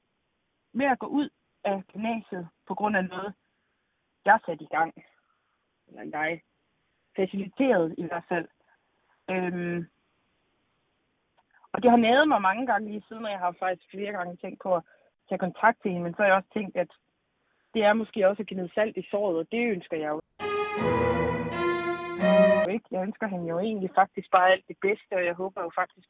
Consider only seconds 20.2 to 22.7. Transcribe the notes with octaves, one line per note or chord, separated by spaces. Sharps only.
G#4
E2 A#2 B4
F4
F#3 G3 D#5